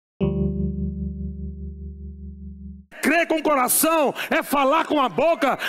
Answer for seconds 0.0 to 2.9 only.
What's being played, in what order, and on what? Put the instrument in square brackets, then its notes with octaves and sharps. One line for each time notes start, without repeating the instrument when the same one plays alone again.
[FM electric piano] D2 F3 G3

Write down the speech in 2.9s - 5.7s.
crer com o coração, é falar com a boca.